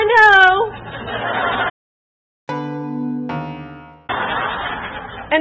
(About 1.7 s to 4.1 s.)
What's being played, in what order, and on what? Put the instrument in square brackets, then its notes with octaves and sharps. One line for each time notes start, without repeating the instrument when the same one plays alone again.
[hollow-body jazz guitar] D3 [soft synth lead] B3 [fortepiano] B4
[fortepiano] D#2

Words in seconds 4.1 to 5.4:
and